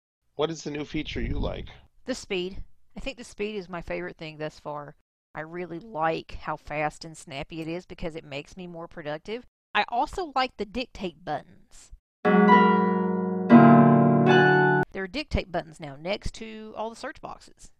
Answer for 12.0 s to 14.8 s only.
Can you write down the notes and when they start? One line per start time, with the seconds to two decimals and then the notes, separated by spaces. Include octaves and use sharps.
12.25 G#2 F#3
12.48 A#4 B5
13.49 F#2 A#2 D3 A#3 E4
14.26 F#4 G#5 A5 F#6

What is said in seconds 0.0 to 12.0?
What is the new feature you like? The speed. I think the speed is my favorite thing thus far. I really like how fast and snappy it is because it makes me more productive. I also like the dictate buttons.